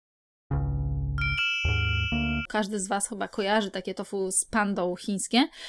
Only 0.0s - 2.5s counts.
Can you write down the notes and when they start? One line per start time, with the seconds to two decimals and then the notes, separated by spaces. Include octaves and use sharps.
0.51 G#1 C#2 C#3
1.18 F6 D7
1.38 F6 E7 F#7
1.65 D#2 G#2
2.12 D2 A#3